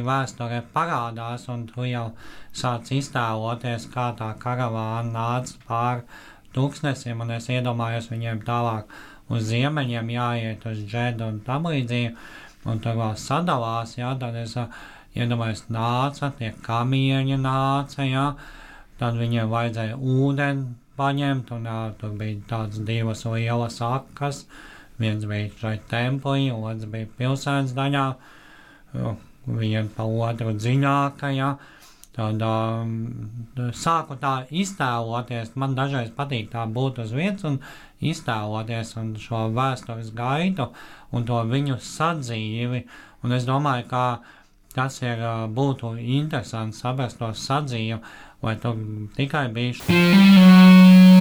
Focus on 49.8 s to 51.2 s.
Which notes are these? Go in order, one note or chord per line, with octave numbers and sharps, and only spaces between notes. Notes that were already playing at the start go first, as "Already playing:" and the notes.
F3
G3
F#3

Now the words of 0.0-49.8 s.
vēsture parādās, un tu jau sāc iztēloties, kā tā karavāna nāca pār tūkstnesiem, un es iedomājos viņiem tālāk uz ziemeņiem jāiet uz džedu un tam līdzīgi, un tur vēl sadalās, jā, tad es iedomājos, nāca, tie kamieņi nāca, jā, tad viņiem vajadzēja ūdeni paņemt, un jā, tur bija tādas divas lielas akas, viens bija šai templī, otrs bija pilsētas daļā, viena pa otru dziļāka, jā, Tad um, sāku tā iztēloties. Man dažreiz patīk tā būt uz vietas un iztēloties un šo vēstures gaitu un to viņu sadzīvi. Un es domāju, ka tas ir būtu interesanti saprast to sadzīvi, vai tur tikai bija